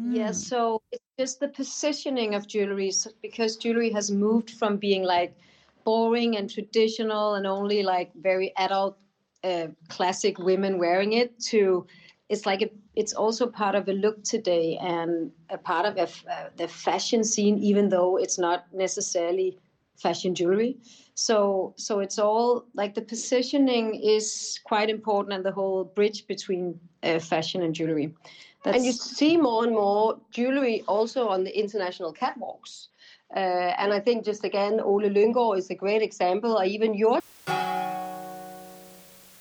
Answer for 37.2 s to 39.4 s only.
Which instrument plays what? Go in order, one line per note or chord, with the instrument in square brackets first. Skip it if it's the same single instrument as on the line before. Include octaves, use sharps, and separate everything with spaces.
[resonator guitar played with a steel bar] D#3 F#3 F#4 G#4 G5 G#5